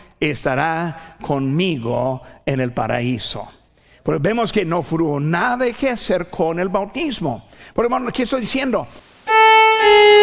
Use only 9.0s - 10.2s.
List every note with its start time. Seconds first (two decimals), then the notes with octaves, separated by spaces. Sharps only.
9.29 A4
9.81 G#4